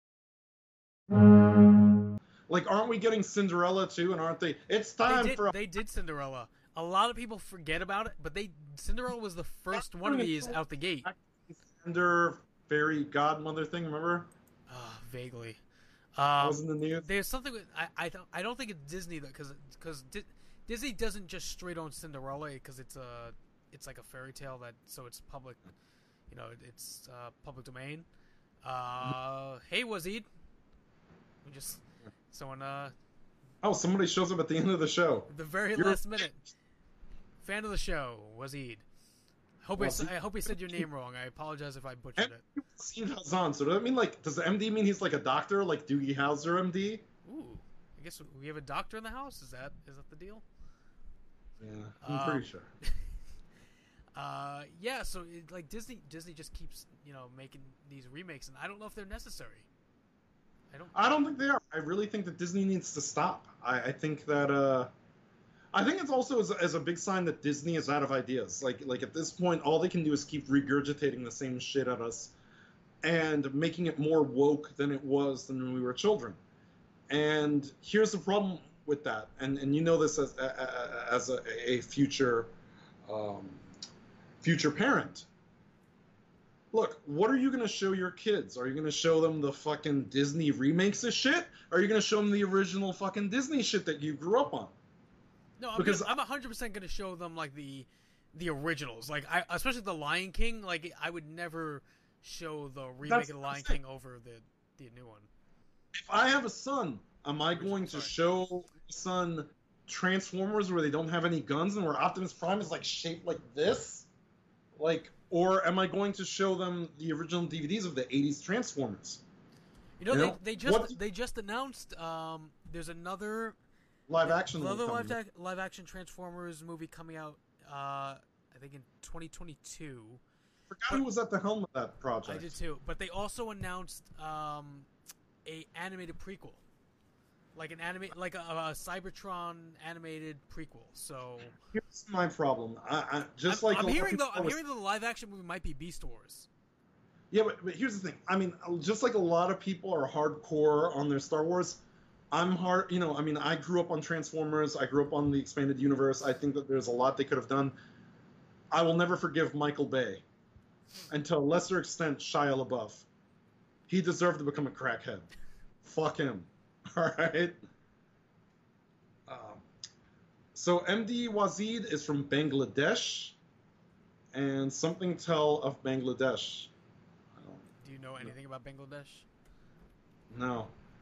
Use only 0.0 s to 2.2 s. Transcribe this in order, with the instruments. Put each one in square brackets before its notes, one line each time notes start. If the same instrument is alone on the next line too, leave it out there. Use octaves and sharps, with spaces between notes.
[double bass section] G#2 G#3